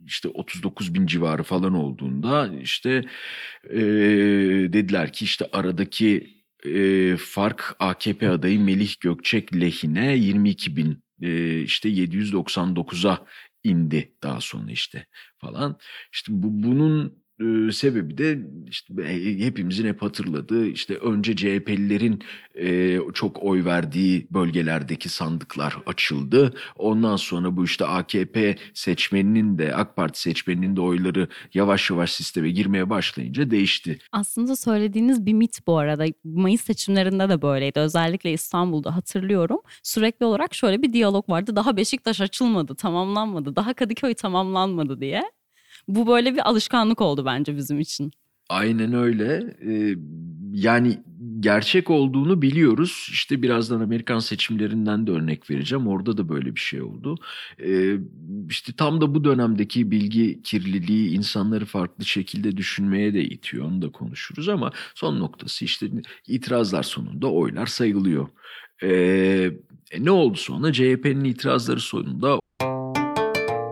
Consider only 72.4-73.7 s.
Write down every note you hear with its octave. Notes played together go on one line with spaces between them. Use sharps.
C3
D4
A3
D5
A#2